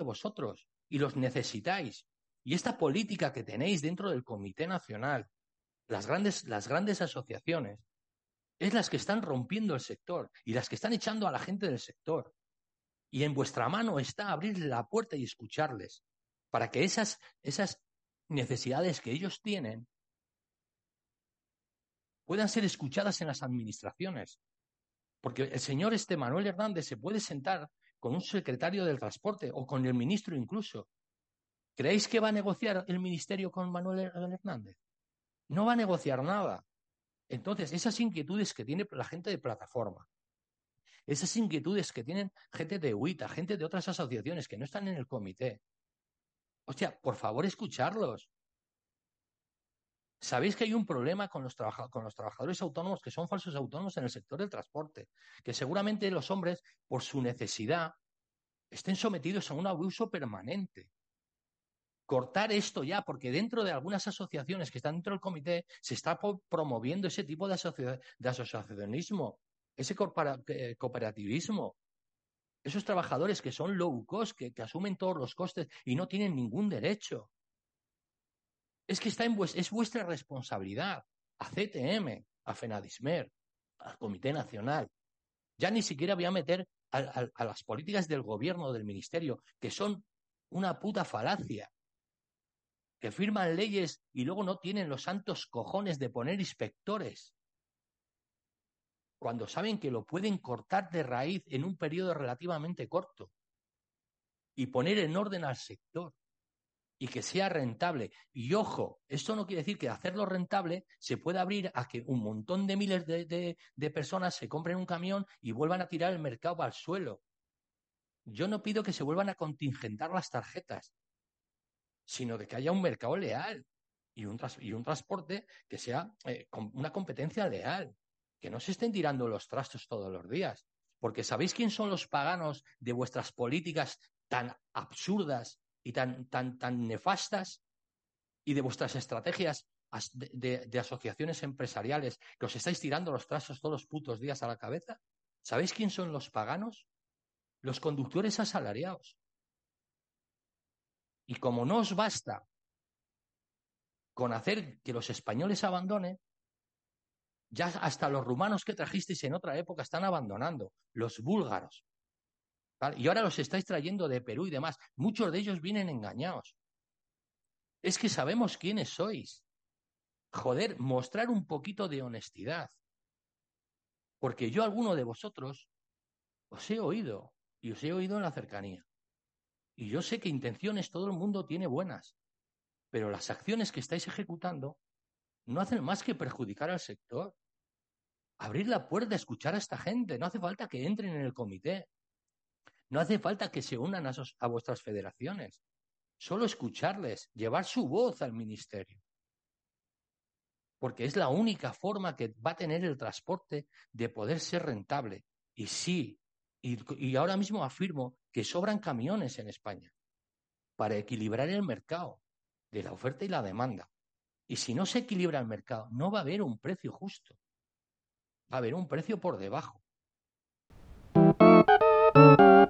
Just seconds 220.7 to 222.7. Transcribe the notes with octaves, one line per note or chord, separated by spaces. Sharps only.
E3 G3
F3 A3 D#4 E5 C#6
G#4 F#5 G5
A4 D#5
D3 C#4 A4 E6
G3 C#4 G4 F5